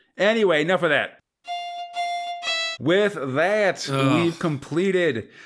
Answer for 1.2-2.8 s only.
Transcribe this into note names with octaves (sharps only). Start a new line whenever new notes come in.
F5
F5
E5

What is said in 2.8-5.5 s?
With that, Ugh. we've completed